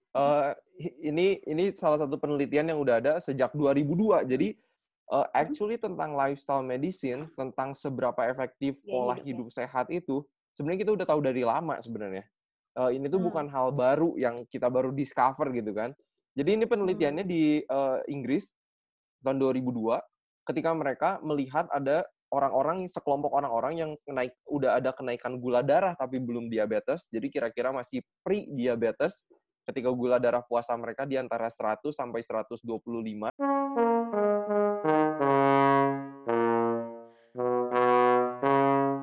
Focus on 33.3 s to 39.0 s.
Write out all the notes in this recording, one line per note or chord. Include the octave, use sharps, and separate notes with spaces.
C#4
A#3
G#3
G#3
D#3
C#3
A#2
B2
B2
C#3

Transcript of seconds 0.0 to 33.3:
uh, ini ini salah satu penelitian yang udah ada sejak 2002. Jadi uh, actually tentang lifestyle medicine, tentang seberapa efektif ya, pola hidup, hidup sehat itu, sebenarnya kita udah tahu dari lama sebenarnya. Uh, ini tuh hmm. bukan hal baru yang kita baru discover gitu kan. Jadi ini penelitiannya hmm. di uh, Inggris tahun 2002 ketika mereka melihat ada orang-orang sekelompok orang-orang yang naik udah ada kenaikan gula darah tapi belum diabetes. Jadi kira-kira masih pre-diabetes ketika gula darah puasa mereka di antara 100 sampai 125